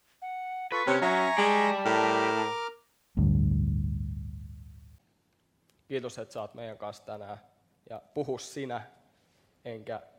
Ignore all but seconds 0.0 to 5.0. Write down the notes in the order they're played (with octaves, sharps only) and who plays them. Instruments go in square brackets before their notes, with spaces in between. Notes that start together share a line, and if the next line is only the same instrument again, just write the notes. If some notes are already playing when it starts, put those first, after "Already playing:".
[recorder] F#5
[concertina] F4 A4 [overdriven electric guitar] B4 [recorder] C#6
[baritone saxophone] C3 [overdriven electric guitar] C#4 [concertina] B4 [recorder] C#5
[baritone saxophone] F#3 [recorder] E5 [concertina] G#5 A#5 C#6
[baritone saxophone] G#3 [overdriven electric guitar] G4 D5 [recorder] A5
[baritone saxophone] A2 [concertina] A#4 D6 F6
[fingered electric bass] A1 D2 G2